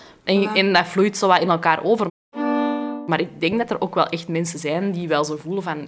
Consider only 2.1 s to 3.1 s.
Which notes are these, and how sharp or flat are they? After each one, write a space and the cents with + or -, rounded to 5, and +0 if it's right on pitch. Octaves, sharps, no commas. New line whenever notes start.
B3 -40 D4 -5